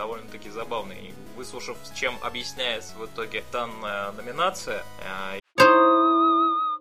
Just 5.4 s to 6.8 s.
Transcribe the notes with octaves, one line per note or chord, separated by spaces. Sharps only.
D#4 E4 C5 C#5 D#6